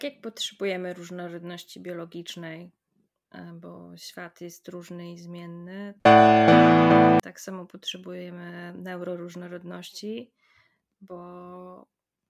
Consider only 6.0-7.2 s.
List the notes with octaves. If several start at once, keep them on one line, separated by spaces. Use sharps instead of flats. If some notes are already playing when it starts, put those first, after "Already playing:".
A2 D5 F#5
E3 B3 D5 F#5
A2 D5 F#5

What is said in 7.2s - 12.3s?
tak samo potrzebujemy neuroróżnorodności, bo